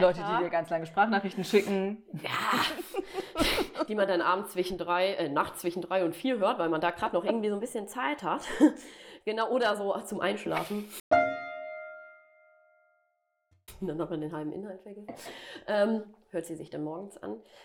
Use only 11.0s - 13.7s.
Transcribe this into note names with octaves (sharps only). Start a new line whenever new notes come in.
D#5 F5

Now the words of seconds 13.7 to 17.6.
Und dann hat man den halben Inhalt vergessen. Ähm, hört sie sich dann morgens an.